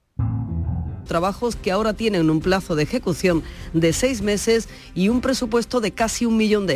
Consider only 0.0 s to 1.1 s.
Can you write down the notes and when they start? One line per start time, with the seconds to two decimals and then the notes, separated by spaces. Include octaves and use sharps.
0.19 A1 A2 D3 C4
0.48 E2 E3
0.63 E1 B1 F2
0.85 G2 C3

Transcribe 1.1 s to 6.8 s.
trabajos que ahora tienen un plazo de ejecución de seis meses y un presupuesto de casi un millón de